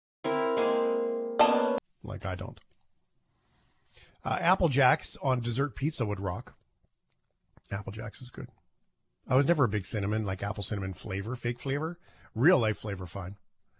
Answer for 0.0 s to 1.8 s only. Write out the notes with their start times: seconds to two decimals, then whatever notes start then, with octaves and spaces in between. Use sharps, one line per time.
0.24 C4 E4 A#4
0.57 G#3 A#3 C4
1.39 A#3 B3 C#4 D5 D#5 A5